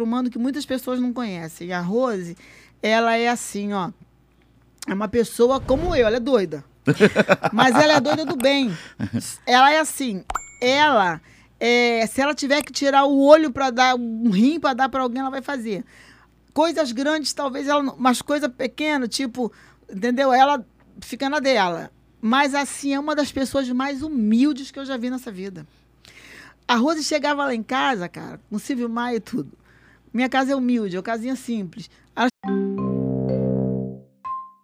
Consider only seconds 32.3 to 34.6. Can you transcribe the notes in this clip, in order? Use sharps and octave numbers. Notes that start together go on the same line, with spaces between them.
G3 C4 G4
C2 C4
C5
C6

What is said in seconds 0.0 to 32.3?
humano que muitas pessoas não conhecem. A Rose, ela é assim, ó. É uma pessoa como eu, ela é doida. Mas ela é doida do bem. Ela é assim, ela, é, se ela tiver que tirar o olho para dar, um rim para dar para alguém, ela vai fazer. Coisas grandes, talvez ela, não- mas coisa pequena, tipo, entendeu? Ela fica na dela. Mas assim, é uma das pessoas mais humildes que eu já vi nessa vida. A Rose chegava lá em casa, cara, com Silvio Maia e tudo. Minha casa é humilde, é uma casinha simples. Ela